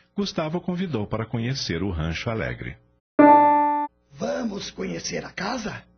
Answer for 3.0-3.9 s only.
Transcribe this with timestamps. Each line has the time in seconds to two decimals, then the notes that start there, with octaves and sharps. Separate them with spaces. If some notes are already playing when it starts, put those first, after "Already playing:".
3.19 D4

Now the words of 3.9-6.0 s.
Vamos conhecer a casa?